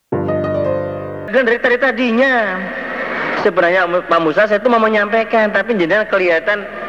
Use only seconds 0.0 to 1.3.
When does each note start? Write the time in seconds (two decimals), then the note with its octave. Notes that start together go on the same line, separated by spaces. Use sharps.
0.12 G1 G2 F3
0.28 D#5
0.44 D#5
0.54 D5
0.64 C5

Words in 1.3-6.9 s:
bilang dari tadi tadinya. Sebenarnya Pak Musa saya itu mau menyampaikan, tapi jenengan kelihatan